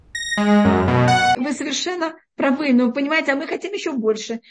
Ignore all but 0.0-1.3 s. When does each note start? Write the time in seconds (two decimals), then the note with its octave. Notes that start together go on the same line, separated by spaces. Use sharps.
0.15 A#6
0.37 G#3
0.65 F#2
0.88 B2
1.08 F#5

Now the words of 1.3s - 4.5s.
вы совершенно правы, но понимаете, а мы хотим еще больше.